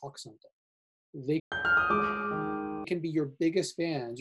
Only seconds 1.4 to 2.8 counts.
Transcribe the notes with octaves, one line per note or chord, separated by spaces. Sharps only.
G6
F6
D#6
G#3 D6
D#3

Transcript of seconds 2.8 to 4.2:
can be your biggest fans.